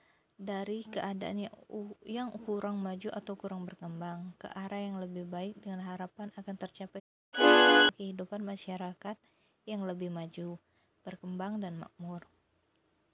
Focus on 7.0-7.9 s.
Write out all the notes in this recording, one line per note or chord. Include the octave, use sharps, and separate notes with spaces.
B3 D4 F4 G#4 F#6 G#6